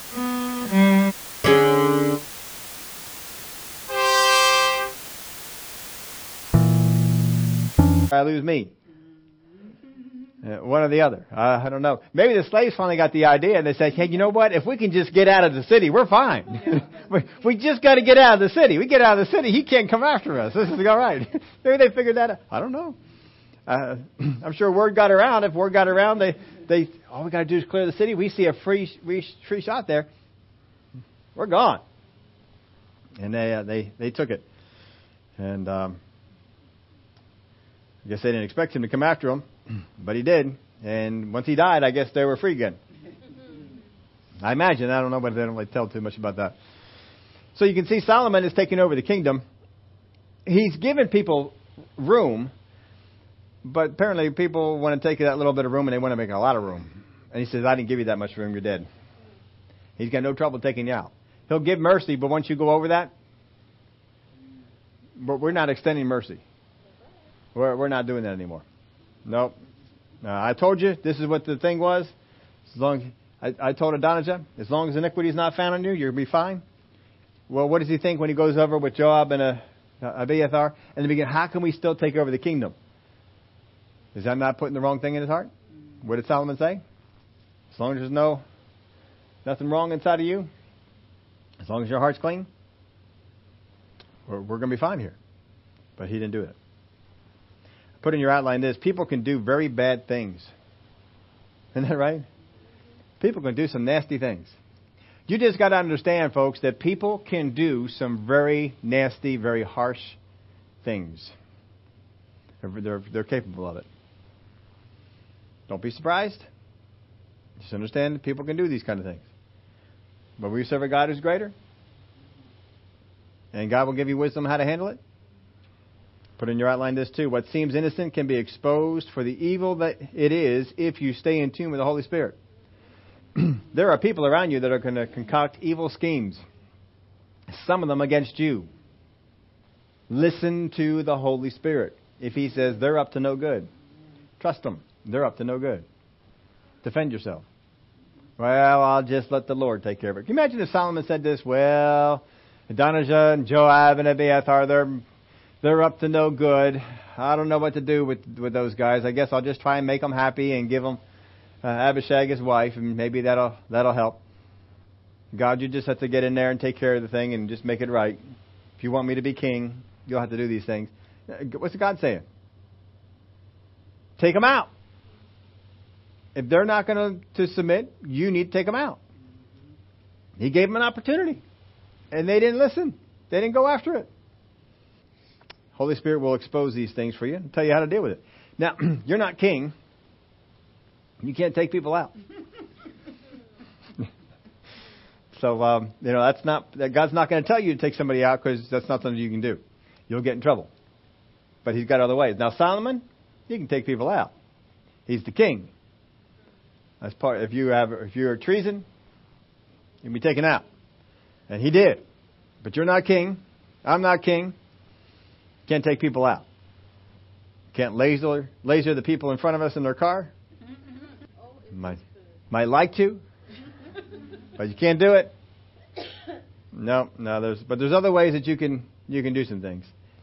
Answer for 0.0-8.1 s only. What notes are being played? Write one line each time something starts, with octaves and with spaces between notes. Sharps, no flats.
B3
G3
D3 C#4 G#4
G4 C5
A#2 E3
F2 E3 C#4 D4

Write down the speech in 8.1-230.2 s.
I lose me. Uh, one or the other. Uh, I don't know. Maybe the slaves finally got the idea and they said, hey, you know what? If we can just get out of the city, we're fine. we just got to get out of the city. We get out of the city, he can't come after us. This is all right. Maybe they figured that out. I don't know. Uh, I'm sure word got around. If word got around, they, they, all we got to do is clear the city. We see a free, free, free shot there. We're gone. And they, uh, they, they took it. And, um, I guess they didn't expect him to come after them. But he did. And once he died, I guess they were free again. I imagine. I don't know, but they don't really tell too much about that. So you can see Solomon is taking over the kingdom. He's given people room, but apparently people want to take that little bit of room and they want to make a lot of room. And he says, I didn't give you that much room, you're dead. He's got no trouble taking you out. He'll give mercy, but once you go over that, but we're not extending mercy. We're, we're not doing that anymore. Nope. Uh, I told you this is what the thing was. As long I, I told Adonijah, as long as iniquity is not found in you, you'll be fine. Well, what does he think when he goes over with Joab and uh, Abiathar? And the beginning, how can we still take over the kingdom? Is that not putting the wrong thing in his heart? What did Solomon say? As long as there's no nothing wrong inside of you, as long as your heart's clean, we're, we're going to be fine here. But he didn't do it put in your outline this people can do very bad things. Isn't that right? People can do some nasty things. You just got to understand, folks, that people can do some very nasty, very harsh things. They're, they're, they're capable of it. Don't be surprised. Just understand that people can do these kind of things. But we serve a God who's greater. And God will give you wisdom how to handle it. Put in your outline this too. What seems innocent can be exposed for the evil that it is if you stay in tune with the Holy Spirit. there are people around you that are going to concoct evil schemes, some of them against you. Listen to the Holy Spirit. If He says they're up to no good, trust them. They're up to no good. Defend yourself. Well, I'll just let the Lord take care of it. Can you imagine if Solomon said this? Well, Adonijah and Joab and Abiathar, they're they're up to no good. I don't know what to do with with those guys. I guess I'll just try and make them happy and give them uh, Abishag his wife, and maybe that'll that'll help. God, you just have to get in there and take care of the thing and just make it right. If you want me to be king, you'll have to do these things. Uh, what's God saying? Take them out. If they're not going to submit, you need to take them out. He gave them an opportunity, and they didn't listen. They didn't go after it. Holy Spirit will expose these things for you and tell you how to deal with it. Now, you're not king. You can't take people out. so, um, you know, that's not, that God's not going to tell you to take somebody out because that's not something you can do. You'll get in trouble. But he's got other ways. Now, Solomon, he can take people out. He's the king. That's part, if you have, if you're treason, you'll be taken out. And he did. But you're not king. I'm not king. Can't take people out. Can't laser laser the people in front of us in their car. Might might like to, but you can't do it. No, no. There's but there's other ways that you can you can do some things,